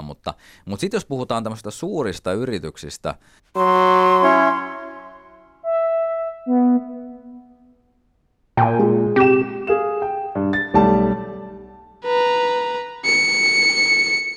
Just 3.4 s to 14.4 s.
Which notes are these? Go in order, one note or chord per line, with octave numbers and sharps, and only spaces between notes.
F#3 C6
C#4 E4 C#5
E5
B3
A#2 G5 G#5
G#3
C3 G4 E7
G#4 F5 E7
G5
G2
A6
B1 G3 A3 A5
B4 A#5
C#7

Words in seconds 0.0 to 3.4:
Mutta, mutta sitten jos puhutaan tämmöistä suurista yrityksistä,